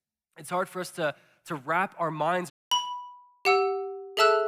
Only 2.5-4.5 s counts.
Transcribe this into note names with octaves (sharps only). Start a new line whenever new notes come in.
B5
G4 F#5 E6
G#4 A4 E5 A5 E6 F#6